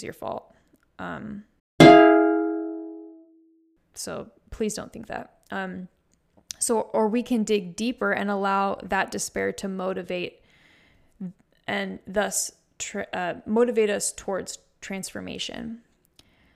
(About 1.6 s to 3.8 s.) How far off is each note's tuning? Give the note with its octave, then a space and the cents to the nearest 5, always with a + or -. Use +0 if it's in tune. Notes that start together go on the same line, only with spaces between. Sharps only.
E4 -20 G#4 +0 F5 +0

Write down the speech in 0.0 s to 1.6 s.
your fault. Um,